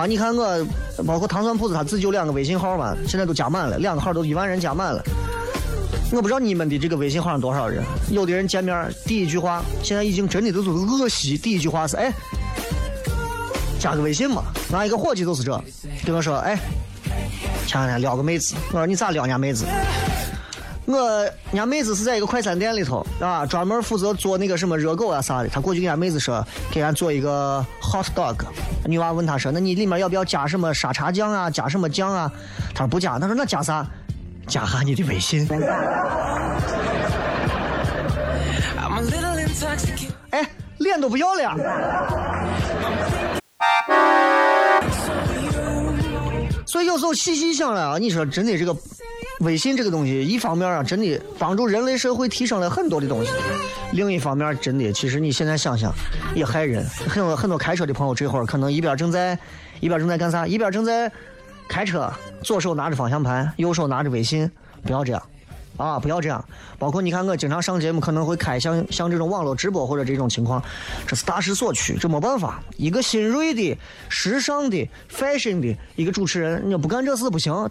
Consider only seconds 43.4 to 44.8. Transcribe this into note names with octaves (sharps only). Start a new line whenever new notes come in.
F5 G5 A5 A#5 D6 D#6
D4 E4 F#4 G4 C#5 D#5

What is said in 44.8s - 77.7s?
所以有时候细细想来啊，你说真的，这个微信这个东西，一方面啊，真的帮助人类社会提升了很多的东西；另一方面，真的，其实你现在想想，也害人。很多很多开车的朋友，这会儿可能一边正在一边正在干啥，一边正在开车，左手拿着方向盘，右手拿着微信，不要这样。啊，不要这样！包括你看，我经常上节目，可能会开像像这种网络直播或者这种情况，这是大势所趋，这没办法。一个新锐的、时尚的、fashion 的一个主持人，你要不干这事不行。